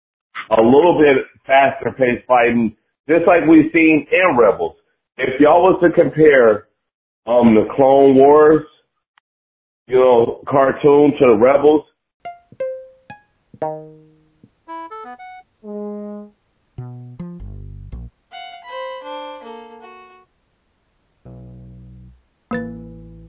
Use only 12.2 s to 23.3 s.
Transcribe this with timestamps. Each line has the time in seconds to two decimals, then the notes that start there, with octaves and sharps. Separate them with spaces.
12.25 F5
12.60 C5
13.10 G#5
13.62 D#3
14.68 E4
14.91 A4
15.04 B3
15.19 F#5
15.64 G#3
16.78 B2
17.19 F3
17.40 G1
17.92 A#1
18.32 F5 F#5
18.64 C5 B5
19.03 D4 C5
19.43 A#3 A4
19.81 F#4
21.25 B1
22.51 A1 E3 A#3 B4 A6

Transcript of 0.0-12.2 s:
a little bit faster paced fighting, just like we've seen in Rebels. If y'all was to compare um, the Clone Wars, you know, cartoon to the Rebels,